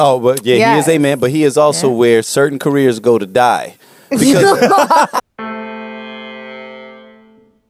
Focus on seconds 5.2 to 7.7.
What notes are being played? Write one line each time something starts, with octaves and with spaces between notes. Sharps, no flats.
C3 A3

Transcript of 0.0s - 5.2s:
Oh, but yeah, he is a man, but he is also where certain careers go to die. Because